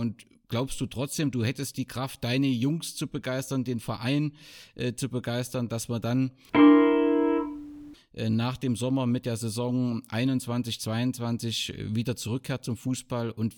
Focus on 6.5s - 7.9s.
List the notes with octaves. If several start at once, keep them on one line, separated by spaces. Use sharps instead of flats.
D4 E4 A#4 C6 D6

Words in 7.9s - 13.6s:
äh, nach dem Sommer mit der Saison 21, 22 äh, wieder zurückkehrt zum Fußball und